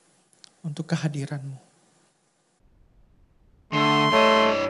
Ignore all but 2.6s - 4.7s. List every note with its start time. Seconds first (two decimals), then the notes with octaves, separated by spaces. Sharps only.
3.73 D3 A3 C6
4.12 G2 A3 C#5 D#5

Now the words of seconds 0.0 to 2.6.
Untuk kehadiranmu.